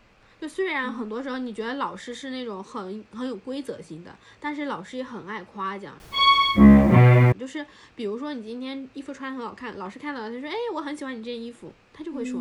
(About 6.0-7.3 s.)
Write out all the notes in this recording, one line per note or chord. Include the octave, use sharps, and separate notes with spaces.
C#6
C#2
B2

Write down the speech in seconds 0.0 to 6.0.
就虽然很多时候你觉得老师是那种很很有规则性的，但是老师也很爱夸奖。